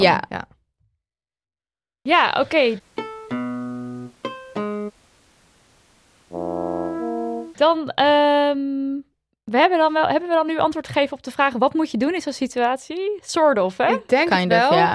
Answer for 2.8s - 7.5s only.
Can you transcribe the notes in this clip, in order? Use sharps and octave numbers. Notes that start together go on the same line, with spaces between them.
A4
B2
C5
G#3
F2 E4
A#3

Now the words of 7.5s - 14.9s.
Dan um, we hebben, dan wel, hebben we dan nu antwoord gegeven op de vraag... wat moet je doen in zo'n situatie? Soort of, hè? Ik denk het wel. ja.